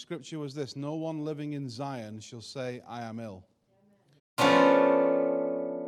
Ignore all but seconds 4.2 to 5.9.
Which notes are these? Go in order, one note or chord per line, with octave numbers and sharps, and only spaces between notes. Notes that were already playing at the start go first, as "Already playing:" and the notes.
F3 A3 B3 C#4 D4 F4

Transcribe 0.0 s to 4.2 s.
scripture was this: "No one living in Zion shall say, I am ill."